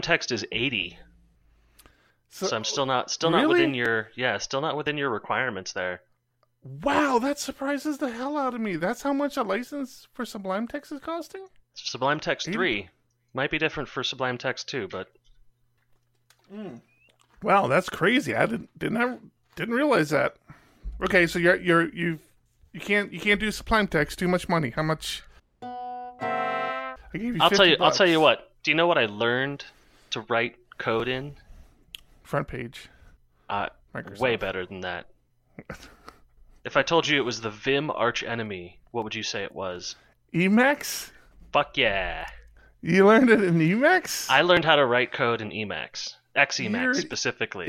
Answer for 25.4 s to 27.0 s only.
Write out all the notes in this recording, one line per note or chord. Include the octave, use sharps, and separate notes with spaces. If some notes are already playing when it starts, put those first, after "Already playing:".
B3
C#3 F#3 A#3 C4 E5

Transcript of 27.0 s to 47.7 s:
I gave you. I'll tell 50 you I'll tell you what. Do you know what I learned to write code in? Front page. Uh, Microsoft. way better than that. if I told you it was the Vim arch enemy, what would you say it was? Emacs. Fuck yeah! You learned it in Emacs. I learned how to write code in Emacs, Xemacs You're specifically.